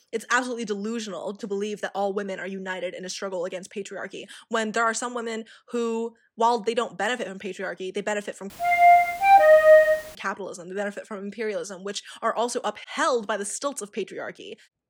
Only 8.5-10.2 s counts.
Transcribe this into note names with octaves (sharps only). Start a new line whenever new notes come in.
F5
G5
D#5